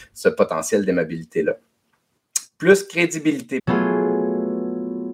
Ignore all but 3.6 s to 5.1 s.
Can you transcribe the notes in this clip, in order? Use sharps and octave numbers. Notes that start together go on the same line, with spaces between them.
F#3 A3 B3 F4 G#4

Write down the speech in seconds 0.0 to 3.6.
ce potentiel d'aimabilité-là. Plus crédibilité.